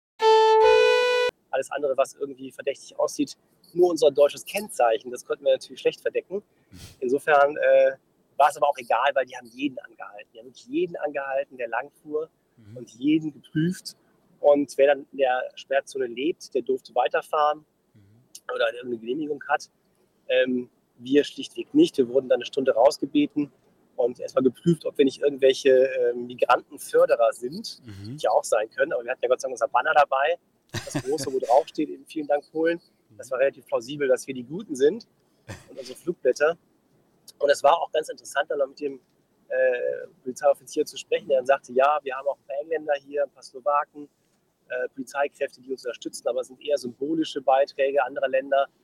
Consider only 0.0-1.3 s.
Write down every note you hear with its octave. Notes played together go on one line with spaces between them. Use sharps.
A4
B4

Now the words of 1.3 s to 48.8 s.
Alles andere, was irgendwie verdächtig aussieht, nur unser deutsches Kennzeichen. Das konnten wir natürlich schlecht verdecken. Insofern äh, war es aber auch egal, weil die haben jeden angehalten. Die haben wirklich jeden angehalten, der langfuhr mhm. und jeden geprüft. Und wer dann in der Sperrzone lebt, der durfte weiterfahren mhm. oder eine Genehmigung hat. Ähm, wir schlichtweg nicht. Wir wurden dann eine Stunde rausgebeten und erstmal geprüft, ob wir nicht irgendwelche äh, Migrantenförderer sind, mhm. die ja auch sein können. Aber wir hatten ja Gott sei Dank unser Banner dabei, das große, wo drauf steht, eben vielen Dank Polen. Das war relativ plausibel, dass wir die Guten sind und unsere Flugblätter. Und es war auch ganz interessant, dann mit dem äh, Polizeioffizier zu sprechen, der dann sagte, ja, wir haben auch ein paar Engländer hier, ein paar Slowaken, äh, Polizeikräfte, die uns unterstützen, aber es sind eher symbolische Beiträge anderer Länder.